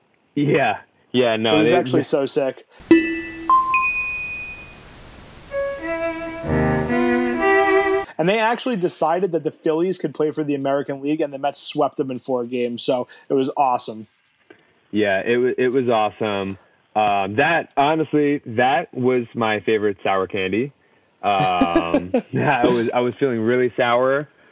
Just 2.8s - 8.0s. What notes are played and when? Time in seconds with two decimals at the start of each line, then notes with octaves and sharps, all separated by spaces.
2.91 E4
3.50 C6
3.74 D#7
5.51 C#5
5.81 E4
6.44 D#2 C3
6.87 B3 F4
7.36 E4 G4